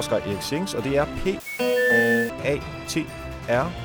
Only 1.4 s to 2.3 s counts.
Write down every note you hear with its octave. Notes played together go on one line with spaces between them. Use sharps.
C#7
B3 D#5
A6
A#2